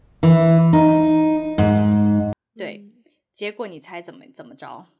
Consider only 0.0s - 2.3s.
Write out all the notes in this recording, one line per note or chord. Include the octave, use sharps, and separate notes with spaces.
E3
D#4
G#2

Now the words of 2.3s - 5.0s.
对，嗯、结果你猜怎么怎么着？